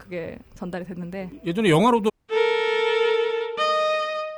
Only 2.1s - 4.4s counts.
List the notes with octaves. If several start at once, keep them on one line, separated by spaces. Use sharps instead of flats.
A4 A#4
D#5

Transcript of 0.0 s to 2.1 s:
그게 전달이 됐는데 예전에 영화로도